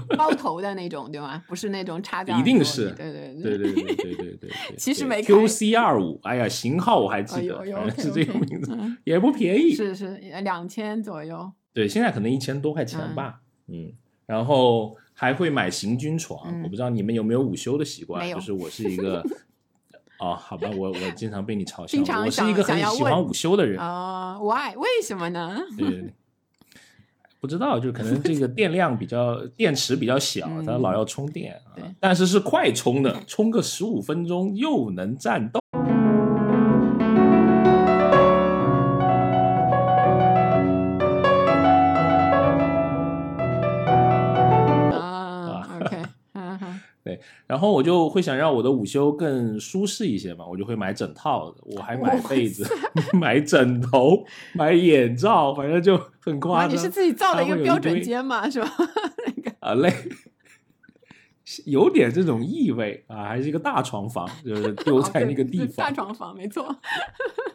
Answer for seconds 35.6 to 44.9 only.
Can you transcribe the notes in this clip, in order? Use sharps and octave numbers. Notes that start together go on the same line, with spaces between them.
C#2 C#3 E3 B3
B3
A3
G#3
C#2 C#3 E3 A3
G#3
B3
A3
D2 C#3 F#3 B3
A3
D2 C#3 F#3 F#4
E4
F#4
D2 D3 F#3 F#4
E5
D5
D2 D3 F#3 C#5
C#2 B2 F#3
F#5
C#2 B2 F#3 E5
E5
F#5
E5
E2 B2 F#3 F#5
C#5
F#5
C#5
E2 B2 F#3 D5
F#5
E5
F#2 C#3 F#3 E5
F#2 C#3 F#3 D5
C#5
F#2 E3 E5
F#5
F#2 E3 E5
F#5
E5
C#5
D2 C#3 E3 D5
E5
E5
D2 C#3 E3
E2 B2 F#3 E5
D5
E2 B2 F#3 F#5
E5
E2 B2 F#3 F#5
A4
D4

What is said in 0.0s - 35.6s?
包头的那种，对吗？不是那种插一定是对对对对对对对。其实没开 QC 二五，哎呀，型号我还记得，是这个名字，嗯也不便宜。是是两千左右。对，现在可能一千多块钱吧，嗯，然后还会买行军床，嗯我不知道你们有没有午休的习惯，就是我是一个，哦，好吧， 我我经常被你嘲笑经，常我是一个很喜欢午休的人，啊、w h y 为什么呢？不知道，就可能这个电量比较，电池比较小，嗯它老要充电啊对。但是是快充的，充个十五分钟又能战斗。